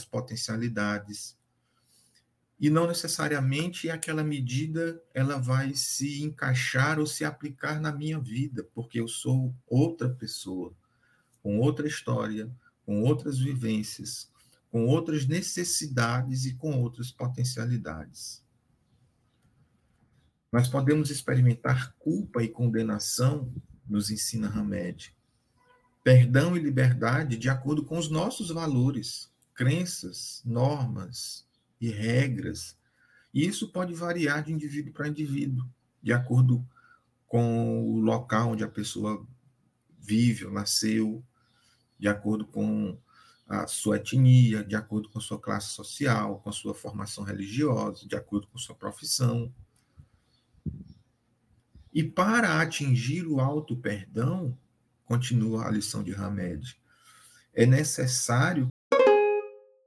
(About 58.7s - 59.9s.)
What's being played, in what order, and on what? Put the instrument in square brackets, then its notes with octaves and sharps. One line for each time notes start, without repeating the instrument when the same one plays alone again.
[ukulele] C#5
C5
G#4